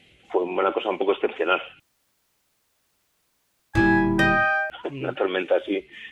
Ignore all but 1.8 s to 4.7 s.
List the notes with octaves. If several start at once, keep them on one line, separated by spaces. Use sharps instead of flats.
D1 A#2 G3 E4 G#5
D#5 G5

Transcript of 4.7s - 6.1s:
Mm. Una tormenta así,